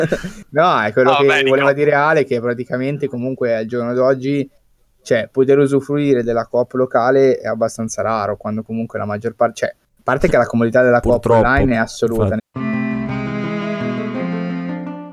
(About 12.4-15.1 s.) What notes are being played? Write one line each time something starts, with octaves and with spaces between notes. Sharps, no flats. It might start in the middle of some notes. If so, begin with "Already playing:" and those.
C3 A3
C3
C2
C3 G#3
E3
E3
E4
B2
A3
F3 C4
A3
C4
D4
D4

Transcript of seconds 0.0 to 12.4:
no, è quello No, che dico- voleva dire Ale, che praticamente comunque al giorno d'oggi, cioè, poter usufruire della coop locale è abbastanza raro, quando comunque la maggior parte, cioè, a parte che la comodità della coop online è assoluta, infatti.